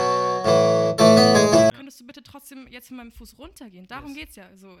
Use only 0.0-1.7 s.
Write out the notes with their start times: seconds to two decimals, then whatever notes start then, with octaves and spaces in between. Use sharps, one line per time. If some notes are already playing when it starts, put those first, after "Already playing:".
Already playing: B2 F#3 F#4
0.45 A2 E3
0.98 A2 E3 A3 A4
1.17 B3 B4
1.34 G#3 G#4
1.52 A2 E3 E4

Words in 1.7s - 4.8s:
Ja. könntest du bitte trotzdem jetzt von meinem Fuß runtergehen. Darum Yes. geht es ja so.